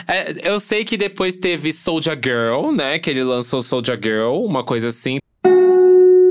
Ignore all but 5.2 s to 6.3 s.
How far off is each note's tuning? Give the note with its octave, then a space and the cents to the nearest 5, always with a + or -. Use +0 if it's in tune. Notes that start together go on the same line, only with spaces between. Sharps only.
F#4 -15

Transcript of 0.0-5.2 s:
É, eu sei que depois teve Soulja Girl, né? Que ele lançou Soulja Girl, uma coisa assim.